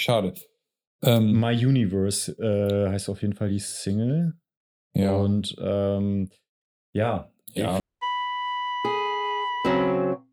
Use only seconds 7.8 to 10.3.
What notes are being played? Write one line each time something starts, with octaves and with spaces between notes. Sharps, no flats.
B5
G#4
C#3 F#3 C4